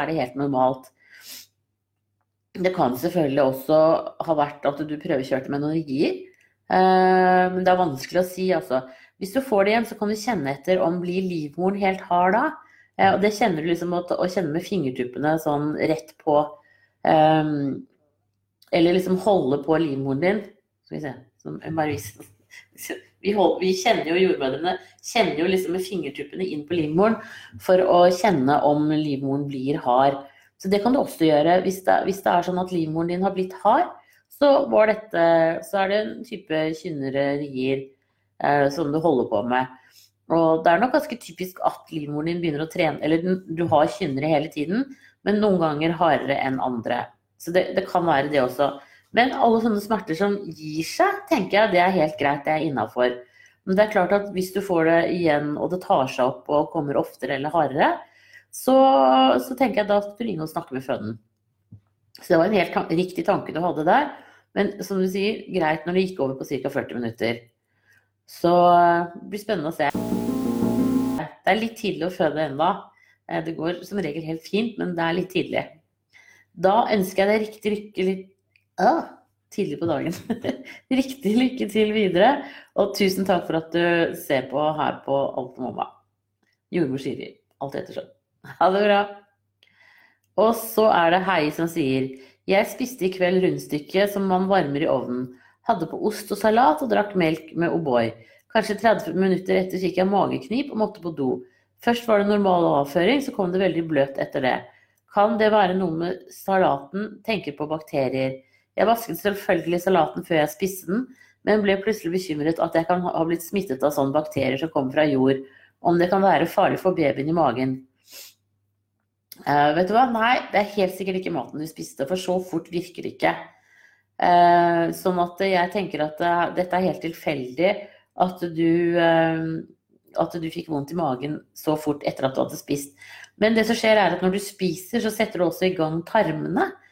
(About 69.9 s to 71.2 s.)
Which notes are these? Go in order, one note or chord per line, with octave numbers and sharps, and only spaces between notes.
A#1
A#1
C4
A#2
A#1
C4
C4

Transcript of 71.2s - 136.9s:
Det er litt tidlig å føde ennå. Eh, det går som regel helt fint, men det er litt tidlig. Da ønsker jeg deg riktig lykke litt tidlig på dagen. riktig lykke til videre, og tusen takk for at du ser på her på Alt om mamma. Jordmor Siri. Alt ettersom. Ha det bra. Og så er det Hei som sier Jeg spiste i kveld rundstykke som man varmer i ovnen. Hadde på ost og salat og drakk melk med O'boy. Kanskje 30 minutter etter fikk jeg mageknip og måtte på do. Først var det normal avføring, så kom det veldig bløt etter det. Kan det være noe med salaten? Tenker på bakterier. Jeg vasket selvfølgelig salaten før jeg spiste den, men ble plutselig bekymret at jeg kan ha blitt smittet av sånne bakterier som kommer fra jord. Om det kan være farlig for babyen i magen. Uh, vet du hva? Nei, det er helt sikkert ikke maten du spiste, for så fort virker det ikke. Uh, sånn at jeg tenker at uh, dette er helt tilfeldig at du at du fikk vondt i magen så fort etter at du hadde spist. Men det som skjer er at når du spiser, så setter du også i gang tarmene.